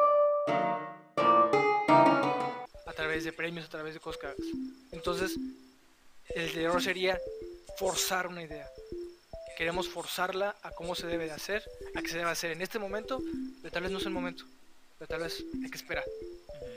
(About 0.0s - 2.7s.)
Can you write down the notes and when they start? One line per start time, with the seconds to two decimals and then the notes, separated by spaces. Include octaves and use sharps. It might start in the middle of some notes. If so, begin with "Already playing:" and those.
Already playing: D5
0.47 D#3 F#3 A#3
1.17 A2 F3 A#3 D5
1.53 G#4
1.88 C#3 E3 G3 A#3 D#4
2.06 C#4
2.23 B3
2.40 B3